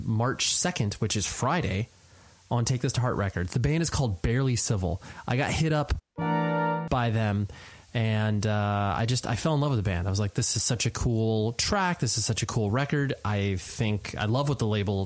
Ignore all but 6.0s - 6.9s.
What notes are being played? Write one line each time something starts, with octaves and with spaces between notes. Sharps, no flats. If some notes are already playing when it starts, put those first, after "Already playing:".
E3 A3 D4 A#4 D5 F#5 A#5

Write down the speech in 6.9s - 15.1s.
by them and uh, I just I fell in love with the band. I was like, this is such a cool track. This is such a cool record. I think I love what the label